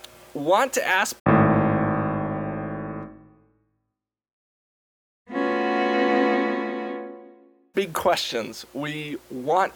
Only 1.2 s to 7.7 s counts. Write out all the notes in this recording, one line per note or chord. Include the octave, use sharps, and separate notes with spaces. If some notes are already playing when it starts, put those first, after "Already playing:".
G#1 A2
A3 B3 C#4 F4 F#4 B4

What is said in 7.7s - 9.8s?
big questions. We want